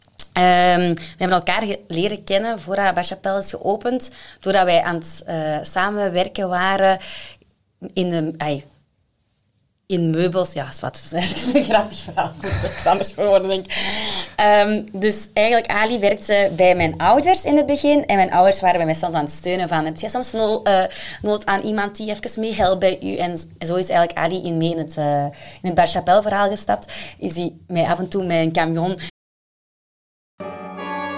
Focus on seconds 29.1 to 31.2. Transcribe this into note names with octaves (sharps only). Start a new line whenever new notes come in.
F#2 G#4 A4 D5
D4 G#4 B4 C#5 D5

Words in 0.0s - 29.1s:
Ehm, we hebben elkaar leren kennen voordat Bar Chapelle is geopend, doordat wij aan het eh, samenwerken waren in de... in meubels, ja, wat. Dat is een grappig verhaal. Dat is anders voor denk ik. Ehm, dus eigenlijk, Ali werkte bij mijn ouders in het begin. En mijn ouders waren bij mij soms aan het steunen van... Heb je soms nood, eh, nood aan iemand die even meehelpt bij u? En zo is eigenlijk Ali in mee in het, uh, in het Bar Chapelle verhaal gestapt. Is hij mij af en toe met een camion...